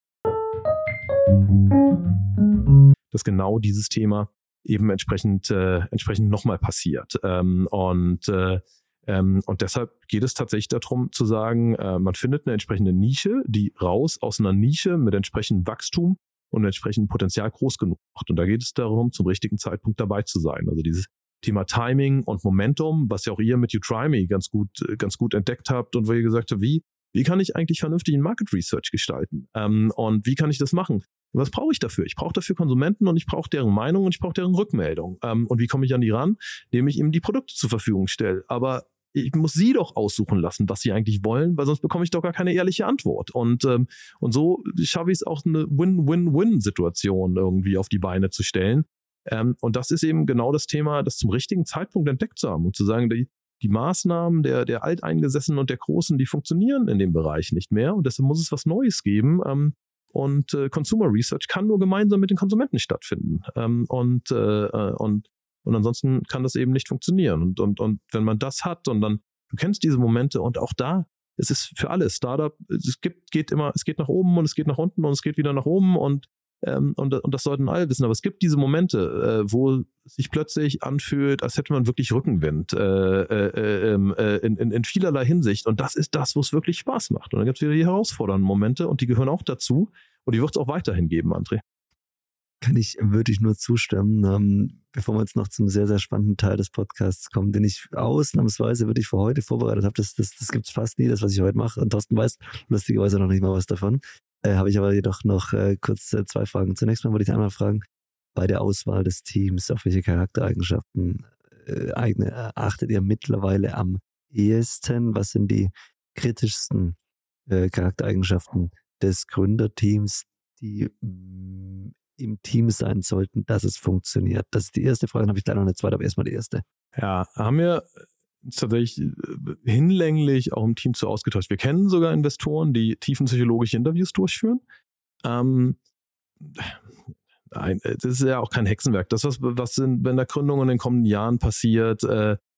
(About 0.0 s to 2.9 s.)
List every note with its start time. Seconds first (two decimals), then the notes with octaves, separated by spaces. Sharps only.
0.25 A4
0.65 D#5
0.87 C7
1.09 C#5
1.27 G2
1.49 G2
1.71 C#4
1.91 F3
2.05 G2
2.38 G#3
2.54 A#1
2.67 C#3